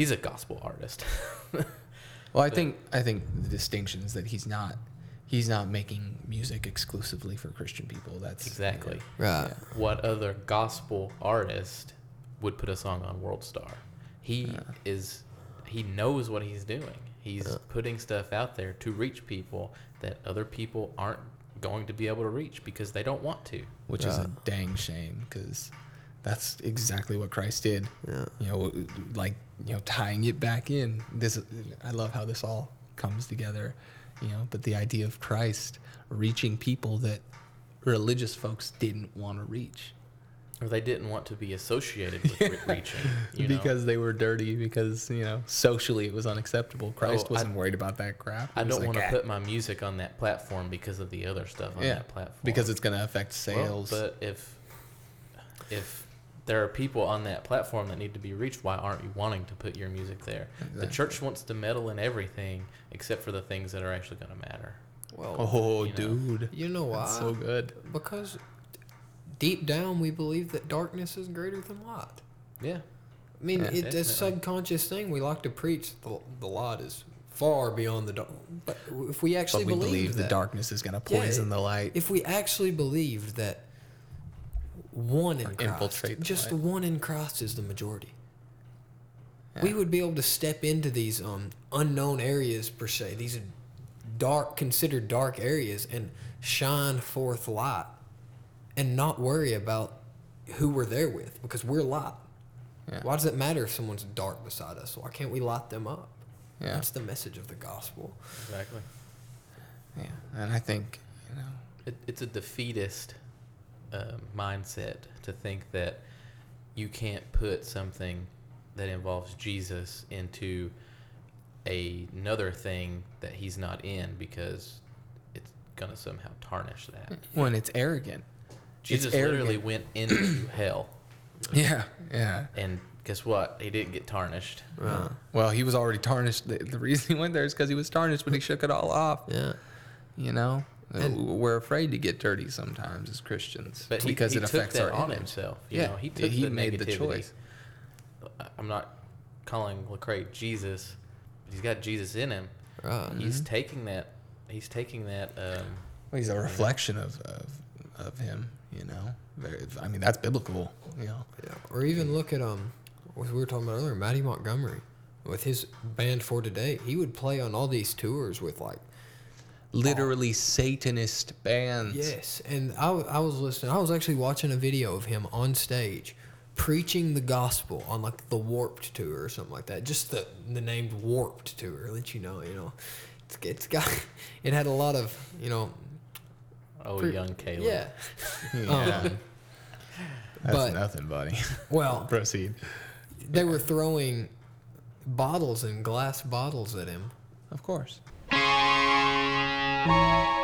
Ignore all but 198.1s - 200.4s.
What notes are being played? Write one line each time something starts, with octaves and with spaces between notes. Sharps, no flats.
C#4 G#4 C6 C#6
G#1 E3 E4 C#5 G#5 A#5 C#6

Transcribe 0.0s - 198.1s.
he's a gospel artist. Well, I But- think I think the distinction is that he's not he's not making music exclusively for Christian people. That's exactly. Right. Yeah. What other gospel artist would put a song on World Star? He Yeah. is he knows what he's doing. He's Yeah. putting stuff out there to reach people that other people aren't going to be able to reach because they don't want to. which is a dang shame because that's exactly what Christ did. Yeah. You know, like you know, tying it back in. This I love how this all comes together. You know, but the idea of Christ reaching people that religious folks didn't want to reach Or they didn't want to be associated with re- reaching. You know? because they were dirty because you know socially it was unacceptable. Christ Oh, wasn't worried about that crap. I He don't want to "Ah." put my music on that platform because of the other stuff on yeah that platform. because it's going to affect Well, sales. but if if there are people on that platform that need to be reached. Why aren't you wanting to put your music there? The church wants to meddle in everything except for the things that are actually going to matter. Well, Oh, you know. dude. you know why? That's so good. Because deep down we believe that darkness is greater than light. Yeah. I mean, Yeah. it's a subconscious thing. We like to preach the, the light is far beyond the dark. But if we actually But we believe believe the darkness is going to Yeah, poison the light. if we actually believed that one in Or Christ, infiltrate the just light. one in Christ is the majority, Yeah. we would be able to step into these um, unknown areas per se, these dark, considered dark areas, and shine forth light, and not worry about who we're there with because we're light. Yeah. Why does it matter if someone's dark beside us? Why can't we light them up? Yeah. That's the message of the gospel. Exactly. Yeah. And I think, you know, It, it's a defeatist um, mindset to think that you can't put something that involves Jesus into a, another thing that he's not in because it's gonna somehow tarnish that. when it's arrogant. Jesus arrogant. literally went into hell, Yeah. Yeah. and guess what? He didn't get tarnished. Right. Well, he was already tarnished. The, the reason he went there is because he was tarnished, but he shook it all off. Yeah. You know, Uh, And- we're afraid to get dirty sometimes as Christians But he, because he it took affects that our on image. himself. You Yeah, know, he took he the made the choice. I- I'm not calling Lecrae Jesus, but he's got Jesus in him. Right. He's taking that. He's taking that. Um, Well, he's a reflection of, of of him. You know, Very, I mean that's biblical. You know, Yeah. Or even look at um, what we were talking about earlier, Mattie Montgomery, with his band for today. He would play on all these tours with like literally Satanist bands. yes, and I, I was listening. I was actually watching a video of him on stage preaching the gospel on like the Warped tour or something like that. Just the the named Warped tour, let you know. You know, it's, it's got it had a lot of you know oh, pre- young Caleb. yeah. Yeah. Um, That's but- nothing, buddy. Well, Proceed. they were throwing bottles and glass bottles at him Of course.